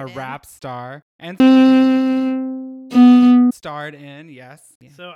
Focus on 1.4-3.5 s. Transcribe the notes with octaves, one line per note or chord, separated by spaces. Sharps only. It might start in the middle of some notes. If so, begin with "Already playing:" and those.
Already playing: C4
B3